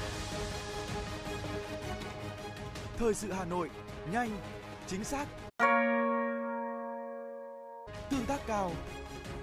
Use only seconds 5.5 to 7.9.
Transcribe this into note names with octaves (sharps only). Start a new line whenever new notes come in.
A#3 A#4 C#5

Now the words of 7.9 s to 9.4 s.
tương tác cao.